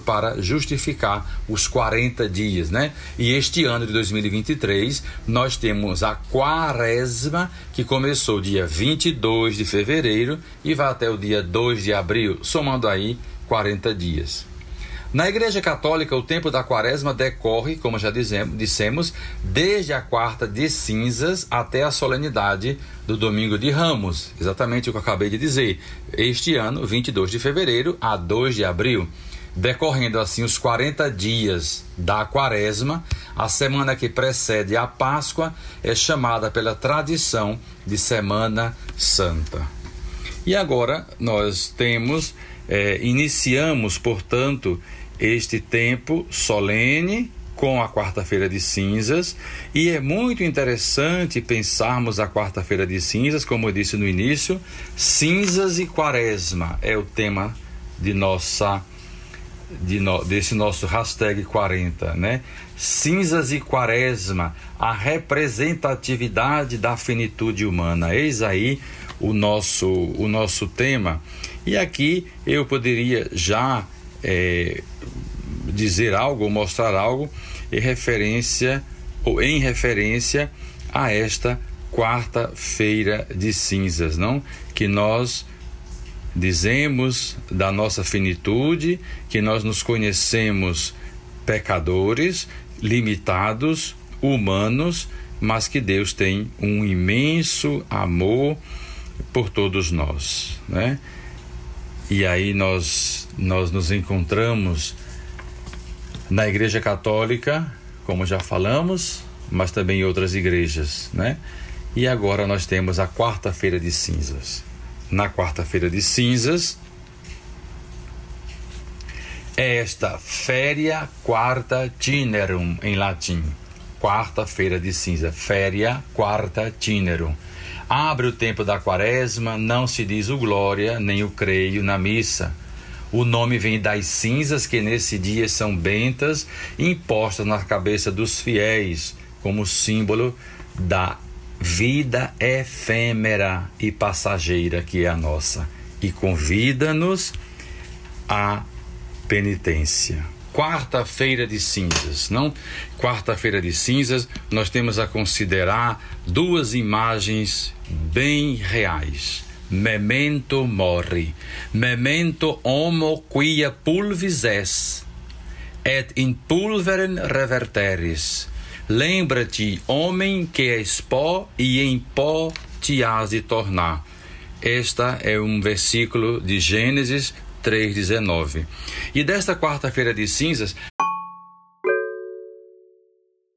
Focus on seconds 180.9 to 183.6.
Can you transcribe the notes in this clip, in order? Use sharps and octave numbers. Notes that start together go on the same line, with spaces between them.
A5 C#6
F#4 A4 C#5